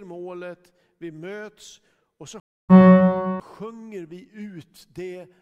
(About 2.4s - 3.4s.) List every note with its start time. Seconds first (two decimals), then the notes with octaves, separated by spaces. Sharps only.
2.70 F#3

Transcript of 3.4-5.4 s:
sjunger vi ut det